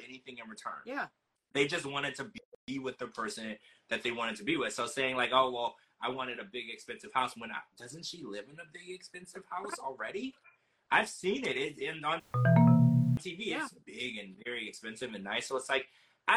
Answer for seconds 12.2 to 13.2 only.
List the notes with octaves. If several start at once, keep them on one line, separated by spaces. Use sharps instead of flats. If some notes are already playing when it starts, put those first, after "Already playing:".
B2
E3
A#3
C3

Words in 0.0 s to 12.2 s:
anything in return. yeah They just wanted to be, be with the person that they wanted to be with. So saying like, oh well, I wanted a big expensive house. When I, doesn't she live in a big expensive house already? I've seen it. It's in on